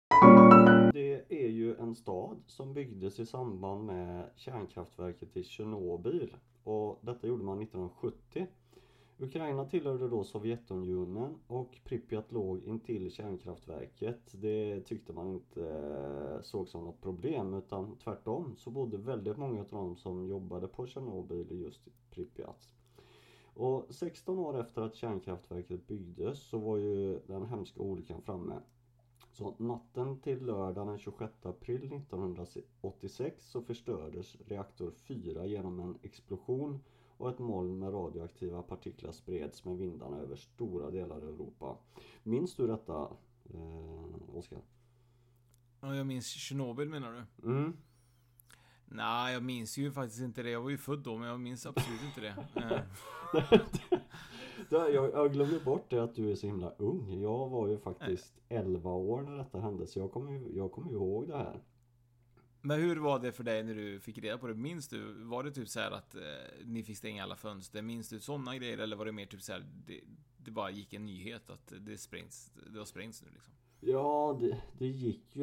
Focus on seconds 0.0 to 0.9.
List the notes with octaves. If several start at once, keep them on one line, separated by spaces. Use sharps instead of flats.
B5
A#2 G3 C#4 C#6
C#6
E6
F#6